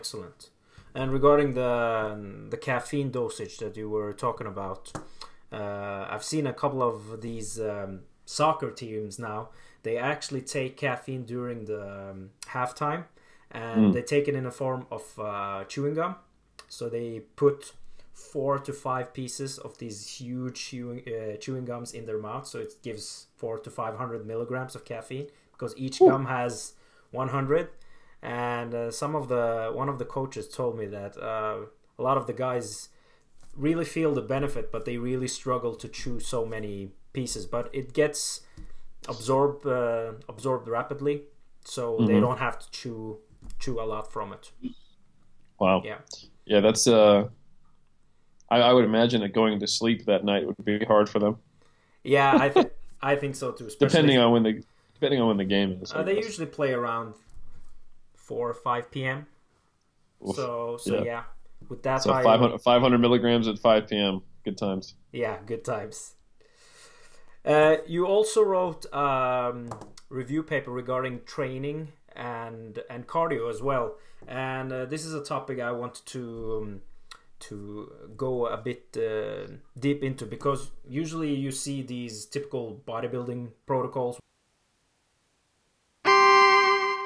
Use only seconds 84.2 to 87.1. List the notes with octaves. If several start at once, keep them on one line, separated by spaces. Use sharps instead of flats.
G4 C6